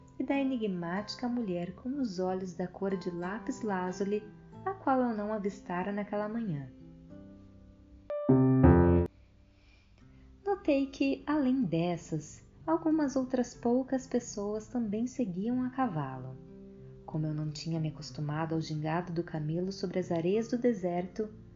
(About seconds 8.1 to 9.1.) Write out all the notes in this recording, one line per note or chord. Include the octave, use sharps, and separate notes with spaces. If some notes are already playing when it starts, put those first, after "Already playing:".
Already playing: D5
C3
F2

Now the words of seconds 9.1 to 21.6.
Notei que, além dessas, algumas outras poucas pessoas também seguiam a cavalo. Como eu não tinha me acostumado ao gingado do camelo sobre as areias do deserto,